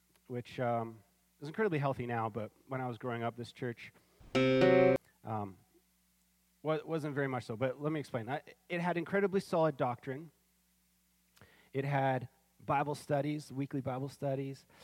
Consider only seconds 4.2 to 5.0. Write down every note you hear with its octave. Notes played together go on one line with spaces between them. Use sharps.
C3
F#3